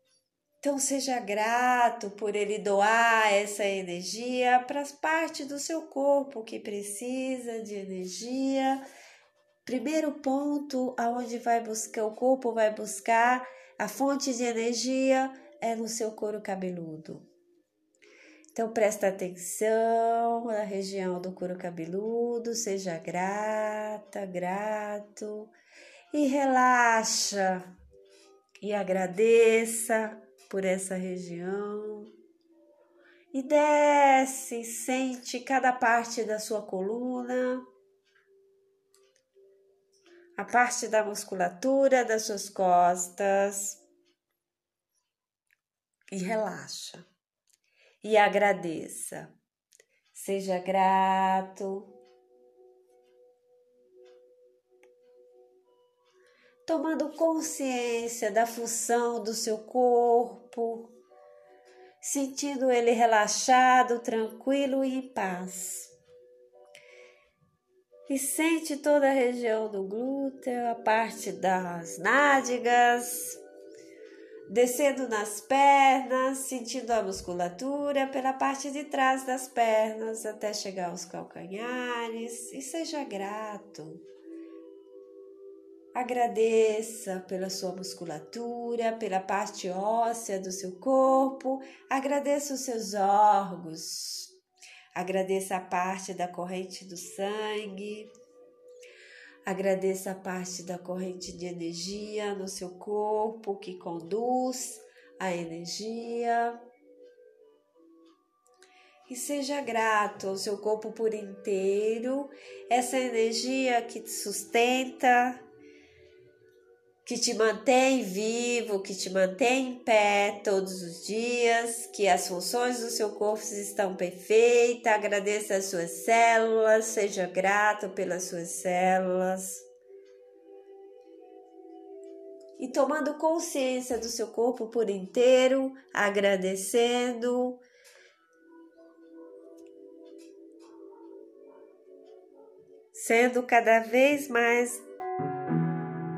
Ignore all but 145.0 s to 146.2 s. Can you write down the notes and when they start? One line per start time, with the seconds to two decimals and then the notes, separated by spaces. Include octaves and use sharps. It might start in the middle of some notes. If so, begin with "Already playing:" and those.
Already playing: F#4 F#5
145.19 C#3
145.47 E3 B3